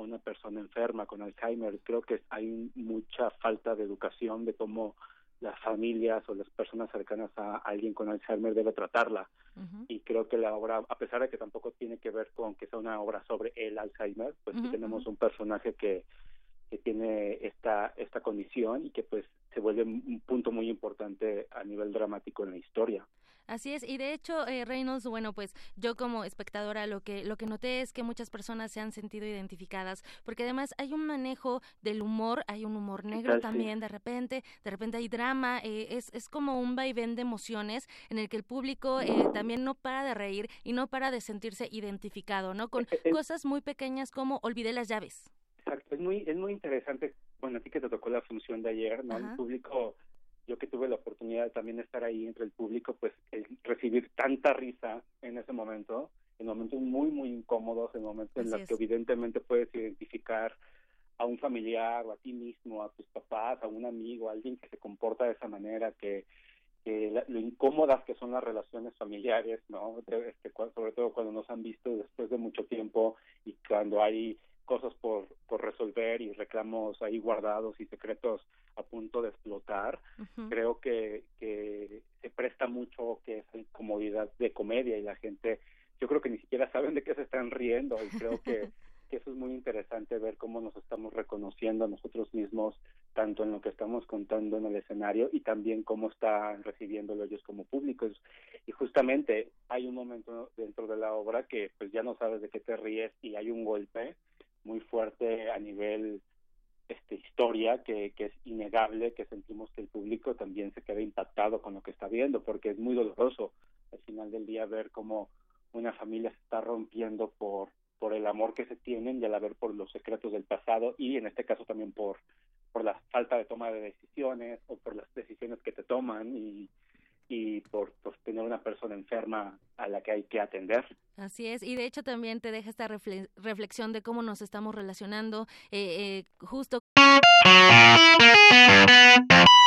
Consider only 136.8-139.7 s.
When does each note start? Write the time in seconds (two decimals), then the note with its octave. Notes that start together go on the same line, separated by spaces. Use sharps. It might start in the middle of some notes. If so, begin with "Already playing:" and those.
136.97 C#4
137.23 F5
137.45 F#3
137.69 A#2
137.95 E4
138.20 A#3
138.34 G#4
138.51 B3
138.69 G2
138.88 B3
139.31 F2
139.47 B5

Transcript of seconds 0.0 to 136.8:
una persona enferma con Alzheimer. Creo que hay mucha falta de educación de cómo las familias o las personas cercanas a alguien con Alzheimer debe tratarla. Y creo que la obra, a pesar de que tampoco tiene que ver con que sea una obra sobre el Alzheimer, pues sí tenemos un personaje que, que tiene esta, esta condición y que pues se vuelve un punto muy importante a nivel dramático en la historia. Así es, y de hecho, eh, Reynolds, bueno, pues yo como espectadora lo que, lo que noté es que muchas personas se han sentido identificadas, porque además hay un manejo del humor, hay un humor negro también de repente, de repente hay drama, eh, es, es como un vaivén de emociones en el que el público eh, también no para de reír y no para de sentirse identificado, ¿no? Con cosas muy pequeñas como olvidé las llaves. Exacto, es muy, es muy interesante, bueno, a ti que te tocó la función de ayer, ¿no? El público yo que tuve la oportunidad también de estar ahí entre el público, pues el recibir tanta risa en ese momento, en momentos muy, muy incómodos, en momentos en los que evidentemente puedes identificar a un familiar o a ti mismo, a tus papás, a un amigo, a alguien que se comporta de esa manera, que, que lo incómodas que son las relaciones familiares, ¿no? Este, sobre todo cuando nos han visto después de mucho tiempo y cuando hay cosas por, por resolver y reclamos ahí guardados y secretos a punto de explotar. Creo que, que se presta mucho que esa incomodidad de comedia y la gente, yo creo que ni siquiera saben de qué se están riendo y creo que, que eso es muy interesante ver cómo nos estamos reconociendo a nosotros mismos, tanto en lo que estamos contando en el escenario y también cómo están recibiéndolo ellos como públicos. Y justamente hay un momento dentro de la obra que pues ya no sabes de qué te ríes y hay un golpe muy fuerte a nivel este, historia que, que es innegable, que sentimos que el público también se queda impactado con lo que está viendo, porque es muy doloroso al final del día ver cómo una familia se está rompiendo por, por el amor que se tienen y a la ver por los secretos del pasado y en este caso también por, por la falta de toma de decisiones o por las decisiones que te toman y, y por, tener una persona enferma a la que hay que atender. Así es, y de hecho también te deja esta reflexión de cómo nos estamos relacionando eh, eh, justo